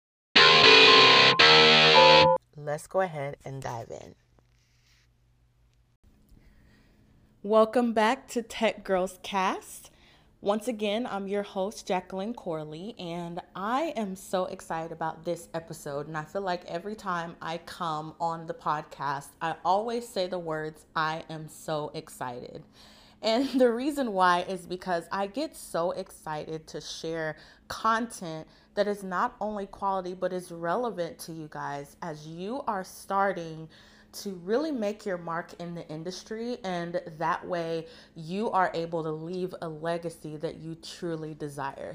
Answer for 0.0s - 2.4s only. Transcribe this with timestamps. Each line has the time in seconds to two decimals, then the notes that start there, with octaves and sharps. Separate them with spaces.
0.36 D#2 G#4 C6
0.63 C2 C#4 G4 A4 B4
0.88 C6
1.40 D#2 A#4 E6 B6
1.94 C5 A5 B5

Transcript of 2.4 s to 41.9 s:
let's go ahead and dive in. Welcome back to Tech Girls Cast. Once again, I'm your host, Jacqueline Corley, and I am so excited about this episode. And I feel like every time I come on the podcast, I always say the words, I am so excited. And the reason why is because I get so excited to share content that is not only quality, but is relevant to you guys as you are starting to really make your mark in the industry. And that way you are able to leave a legacy that you truly desire.